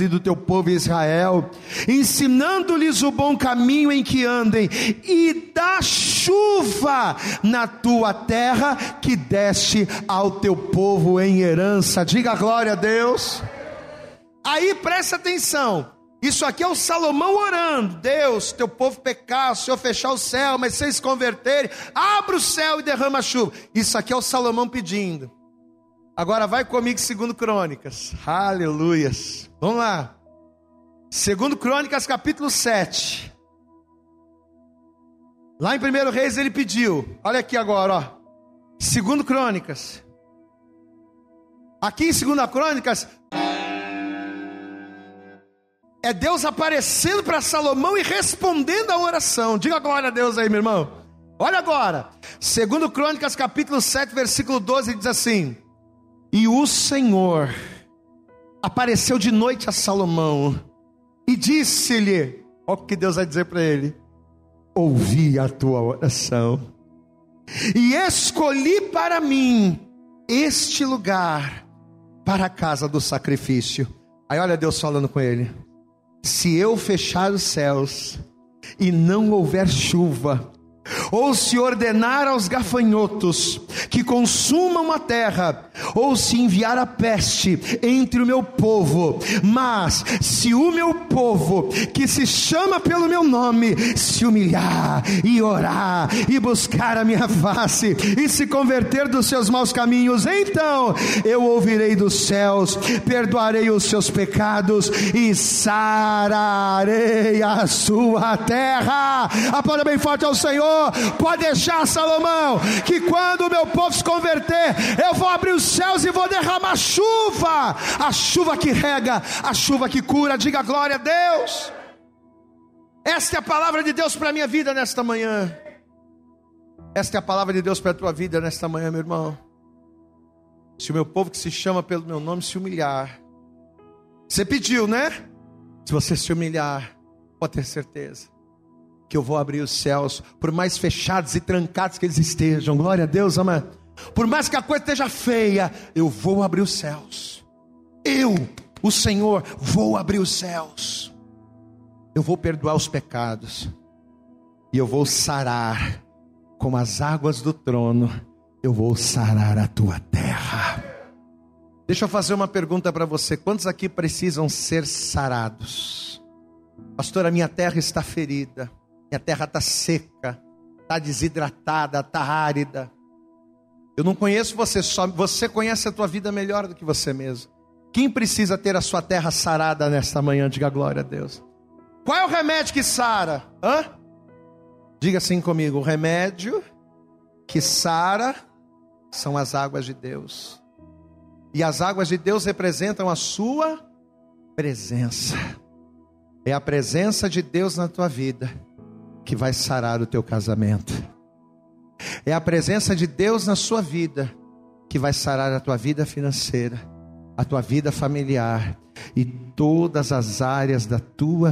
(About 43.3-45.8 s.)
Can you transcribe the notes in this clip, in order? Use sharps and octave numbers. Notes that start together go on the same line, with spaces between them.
G2 F#3 E4